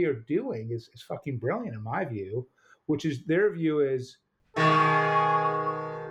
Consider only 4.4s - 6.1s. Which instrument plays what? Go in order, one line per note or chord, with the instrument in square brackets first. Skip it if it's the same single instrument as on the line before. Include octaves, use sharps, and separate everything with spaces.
[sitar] B2 D#3 G#3 [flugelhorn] G#4 [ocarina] C#6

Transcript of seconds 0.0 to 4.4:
are doing is is fucking brilliant in my view, which is their view is.